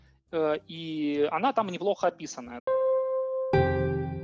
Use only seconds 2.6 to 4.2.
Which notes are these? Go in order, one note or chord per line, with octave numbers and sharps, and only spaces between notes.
C5
F2 C3 D#3 G4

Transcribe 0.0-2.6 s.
и она там неплохо описанная.